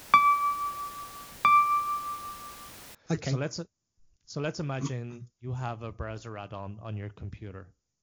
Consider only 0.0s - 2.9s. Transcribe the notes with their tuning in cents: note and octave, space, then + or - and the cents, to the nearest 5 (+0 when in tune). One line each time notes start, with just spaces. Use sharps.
D6 -25
D6 +0